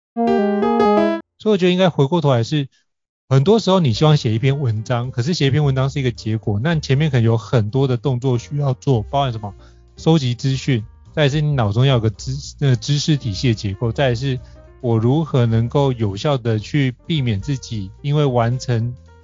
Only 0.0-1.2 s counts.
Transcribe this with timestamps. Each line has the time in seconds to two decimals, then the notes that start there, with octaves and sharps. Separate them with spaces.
0.16 A#3
0.27 G4
0.38 G#3
0.62 A#3 G#4
0.80 G#4
0.85 G#3
0.97 E4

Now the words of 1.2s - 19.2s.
所以我觉得应该回过头来是，很多时候你希望写一篇文章，可是写一篇文章是一个结果，那前面可能有很多的动作需要做，包含什么？收集资讯，再是你脑中要有个知那个知识体系的结构，再是我如何能够有效的去避免自己因为完成。